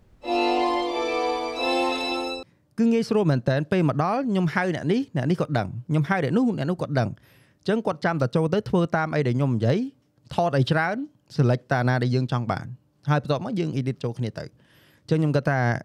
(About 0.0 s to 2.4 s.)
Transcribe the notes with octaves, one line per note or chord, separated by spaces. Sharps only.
B3 D4 F4 A4 E6
C6
B3 E4 A4 D6
C4 F4 A4 E6
E6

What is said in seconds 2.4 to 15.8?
គឺងាយស្រួលមែនតើពេលមកដល់ខ្ញុំហៅអ្នកនេះអ្នកនេះក៏ដឹងខ្ញុំហៅអ្នកនោះអ្នកនោះក៏ដឹងអញ្ចឹងគាត់ចាំតែចូលទៅធ្វើតាមអីដែលខ្ញុំនិយាយថតឲ្យច្រើន select តាណាដែលយើងចង់បាន ហើយបន្ទាប់មកយើង edit ចូលគ្នាទៅអញ្ចឹងខ្ញុំគាត់ថា